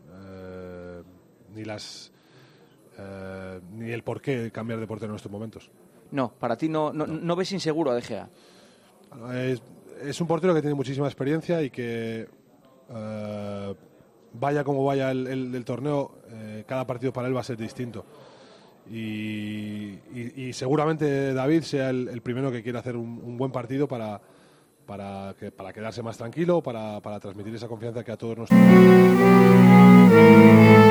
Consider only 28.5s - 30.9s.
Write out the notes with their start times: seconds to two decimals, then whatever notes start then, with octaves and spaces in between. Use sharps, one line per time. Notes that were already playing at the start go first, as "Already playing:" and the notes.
Already playing: B2 F#3 A3 C4
28.69 F#4
29.17 B2 F#3 B3 G4
29.65 G#4
30.12 A2 E3 G#3 A#4
30.59 A4